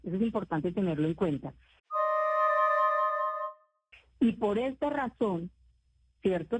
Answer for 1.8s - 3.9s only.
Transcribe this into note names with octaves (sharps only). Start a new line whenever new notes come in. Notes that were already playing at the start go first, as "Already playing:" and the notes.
D5 D#5 C6 D#6